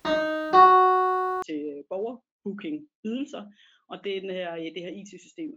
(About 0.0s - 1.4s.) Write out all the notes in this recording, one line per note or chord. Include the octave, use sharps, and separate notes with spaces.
D#4
F#4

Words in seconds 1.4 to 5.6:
til booking ydelser, og det er den her, øh, det her IT-system.